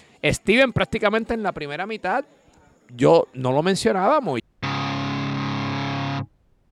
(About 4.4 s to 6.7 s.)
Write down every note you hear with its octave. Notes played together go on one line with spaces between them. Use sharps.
G#2 C#3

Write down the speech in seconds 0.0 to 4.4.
Steven prácticamente en la primera mitad, yo no lo mencionábamos.